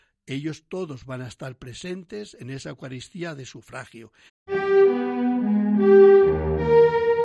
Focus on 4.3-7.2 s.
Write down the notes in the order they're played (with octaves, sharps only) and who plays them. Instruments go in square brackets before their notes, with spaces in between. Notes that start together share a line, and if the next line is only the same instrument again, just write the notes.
[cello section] G4
B3
G#3
G4
D#2
A#4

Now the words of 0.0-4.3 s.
Ellos todos van a estar presentes en esa Eucaristía de sufragio.